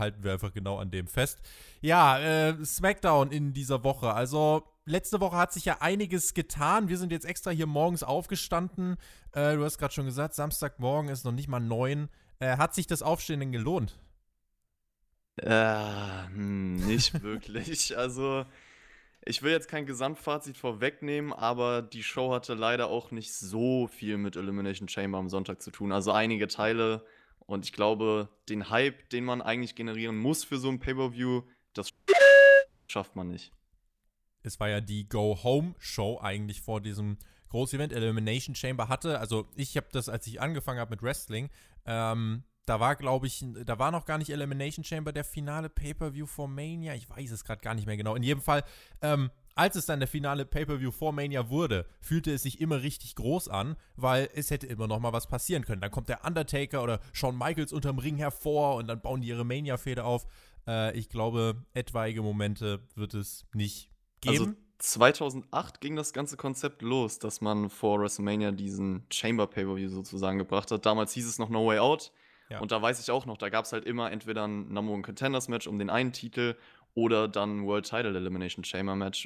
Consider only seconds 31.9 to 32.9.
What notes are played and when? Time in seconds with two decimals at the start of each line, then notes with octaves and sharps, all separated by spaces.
32.08 G4
32.14 F5
32.19 C#5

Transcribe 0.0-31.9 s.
halten wir einfach genau an dem fest. Ja, äh, SmackDown in dieser Woche. Also letzte Woche hat sich ja einiges getan. Wir sind jetzt extra hier morgens aufgestanden. Äh, du hast gerade schon gesagt, Samstagmorgen ist noch nicht mal neun. Äh, hat sich das Aufstehen denn gelohnt? Äh, hm, nicht wirklich. Also, ich will jetzt kein Gesamtfazit vorwegnehmen, aber die Show hatte leider auch nicht so viel mit Elimination Chamber am Sonntag zu tun. Also einige Teile. Und ich glaube, den Hype, den man eigentlich generieren muss für so ein Pay-Per-View, das